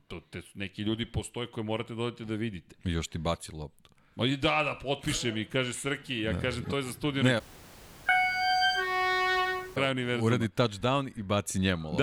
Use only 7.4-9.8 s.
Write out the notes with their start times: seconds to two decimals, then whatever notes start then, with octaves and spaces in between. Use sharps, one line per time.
8.09 F#5 G6
8.78 F#4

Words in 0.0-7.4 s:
To, te, neki ljudi postoje koje morate da odete da vidite. I još ti baci loptu. Ma i da, da, potpiše mi, kaže Srki, ja kažem, to je za studiju na